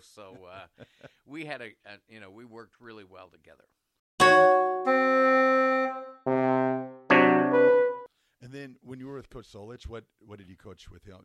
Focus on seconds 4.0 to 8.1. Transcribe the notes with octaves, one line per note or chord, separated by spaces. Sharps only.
F#4 C#5
C4
C3
C3 F#3 D4 C#5
B4